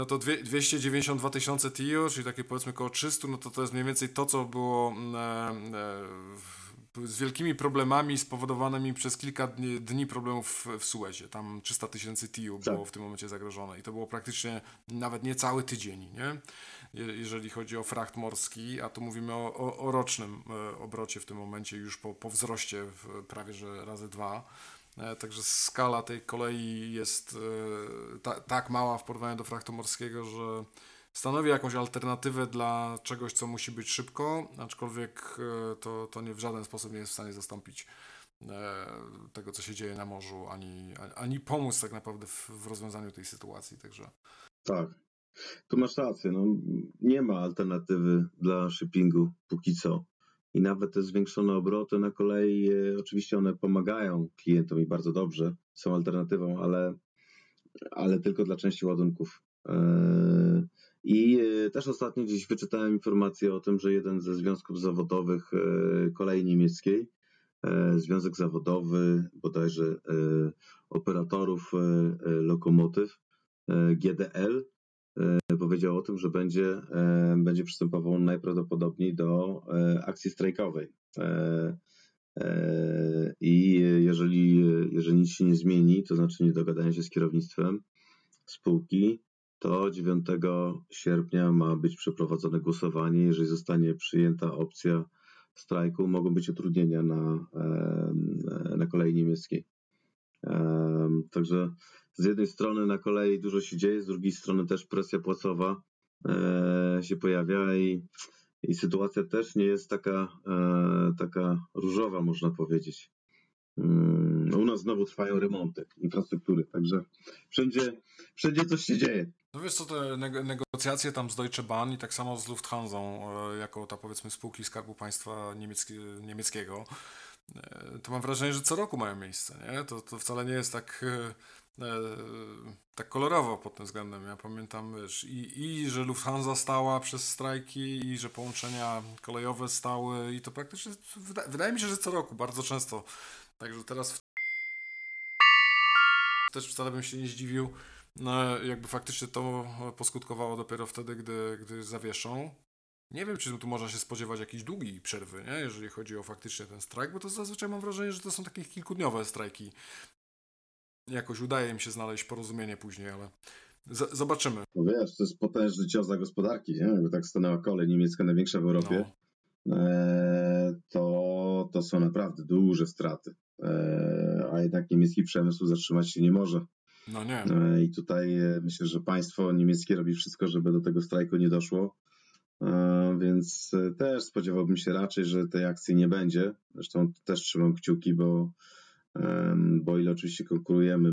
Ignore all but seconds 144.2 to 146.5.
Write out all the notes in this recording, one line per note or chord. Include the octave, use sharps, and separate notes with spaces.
C7
C#6 D6 A6 B6 C#7 F7
F6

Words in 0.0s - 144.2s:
to dwie, 292 tysiące TIU, czyli takie powiedzmy około 300, no to to jest mniej więcej to, co było mm, e, e, z wielkimi problemami spowodowanymi przez kilka dni, dni problemów w, w Suezie. Tam 300 tysięcy TIU było Tak. w tym momencie zagrożone i to było praktycznie nawet nie cały tydzień, nie? Je- Jeżeli chodzi o fracht morski, a tu mówimy o, o, o rocznym e, obrocie w tym momencie już po, po wzroście prawie że razy dwa. E, Także skala tej kolei jest e, ta, tak mała w porównaniu do fraktu morskiego, że stanowi jakąś alternatywę dla czegoś, co musi być szybko, aczkolwiek to, to nie w żaden sposób nie jest w stanie zastąpić tego, co się dzieje na morzu, ani- ani pomóc tak naprawdę w, w rozwiązaniu tej sytuacji. Także Tak. Tu masz rację. No, nie ma alternatywy dla shippingu póki co. i nawet te zwiększone obroty na kolei, e, oczywiście one pomagają klientom i bardzo dobrze, są alternatywą, ale, ale tylko dla części ładunków. E, I e, też ostatnio gdzieś wyczytałem informację o tym, że jeden ze związków zawodowych kolei niemieckiej, związek zawodowy bodajże operatorów lokomotyw, GDL, powiedział o tym, że będzie, będzie przystępował najprawdopodobniej do akcji strajkowej. I jeżeli, jeżeli nic się nie zmieni, to znaczy nie dogadają się z kierownictwem spółki, to 9 sierpnia ma być przeprowadzone głosowanie. Jeżeli zostanie przyjęta opcja strajku, mogą być utrudnienia na, na kolei niemieckiej. Także z jednej strony na kolei dużo się dzieje, z drugiej strony też presja płacowa e, się pojawia i, i sytuacja też nie jest taka, e, taka różowa, można powiedzieć. Mm, u nas znowu trwają remonty infrastruktury, także wszędzie, wszędzie coś się dzieje. No wiesz co, te negocjacje tam z Deutsche Bahn i tak samo z Lufthansa, e, jako ta powiedzmy spółki Skarbu Państwa niemiecki, niemieckiego, to mam wrażenie, że co roku mają miejsce, nie? To, to wcale nie jest tak tak kolorowo pod tym względem. Ja pamiętam, wiesz, i, i że Lufthansa stała przez strajki, i że połączenia kolejowe stały, i to praktycznie, wyda, wydaje mi się, że co roku, bardzo często. Także teraz